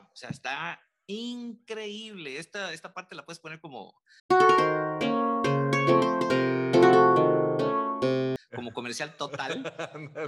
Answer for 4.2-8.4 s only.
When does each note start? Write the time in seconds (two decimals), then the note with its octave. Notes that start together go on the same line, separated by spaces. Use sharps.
4.30 F#4
4.40 A4
4.49 A#4
4.58 D#3 C5
5.01 A#3 C#4
5.44 C#3 C5
5.73 C#5
5.87 F3 A3 C4
6.02 C5
6.21 C5
6.30 C3 A#4
6.73 F3 A3 C4 A4
6.82 F#4
6.93 A4
7.16 D#3
7.59 A3 C#4
8.02 C3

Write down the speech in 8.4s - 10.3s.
como comercial total.